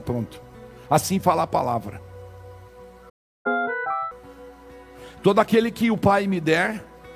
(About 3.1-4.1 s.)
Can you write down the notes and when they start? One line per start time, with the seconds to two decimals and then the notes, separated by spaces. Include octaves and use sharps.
3.46 B3 G#4 C5 F5
3.67 A#4 B4
3.86 E5 G5 D6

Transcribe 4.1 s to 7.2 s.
Todo aquele que o Pai me der,